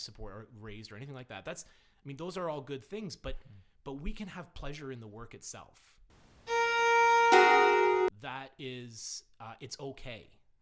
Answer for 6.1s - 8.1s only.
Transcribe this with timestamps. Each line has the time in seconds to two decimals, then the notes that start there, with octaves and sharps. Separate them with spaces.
6.48 A#4
7.32 F#4 G#4